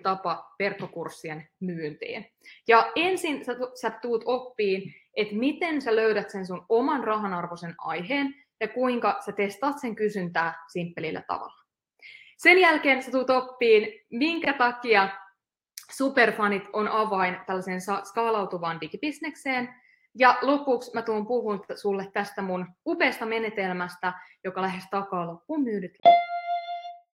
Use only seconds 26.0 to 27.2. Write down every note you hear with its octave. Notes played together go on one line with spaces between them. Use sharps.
F5